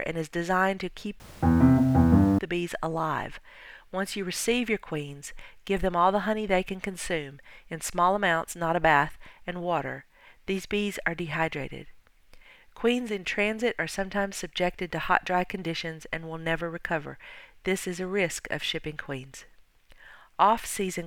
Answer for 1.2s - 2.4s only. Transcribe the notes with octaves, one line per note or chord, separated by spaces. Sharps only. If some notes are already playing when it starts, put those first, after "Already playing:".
E2
C3
C3
E2
G2